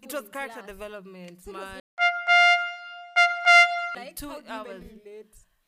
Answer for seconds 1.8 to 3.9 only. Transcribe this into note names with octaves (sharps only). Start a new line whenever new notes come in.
F5
F5
F5
F5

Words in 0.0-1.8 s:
It was character class. development, So man.